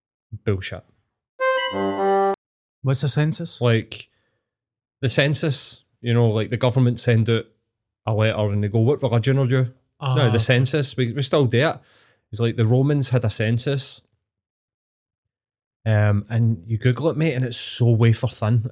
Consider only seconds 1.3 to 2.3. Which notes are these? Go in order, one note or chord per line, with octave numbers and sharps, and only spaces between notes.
C5
B5
G2
G3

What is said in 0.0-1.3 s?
Bullshit.